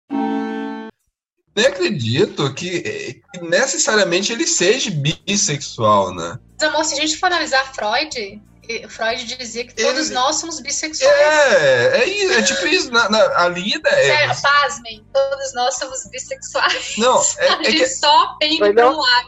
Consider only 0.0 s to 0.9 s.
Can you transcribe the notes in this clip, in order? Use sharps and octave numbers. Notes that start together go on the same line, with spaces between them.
A3 C#4 E4 G5